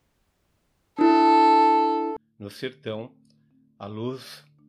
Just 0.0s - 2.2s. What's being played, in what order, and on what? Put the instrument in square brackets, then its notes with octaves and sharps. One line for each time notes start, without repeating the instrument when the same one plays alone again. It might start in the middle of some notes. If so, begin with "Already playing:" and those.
[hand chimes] D4 E4 [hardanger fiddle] A4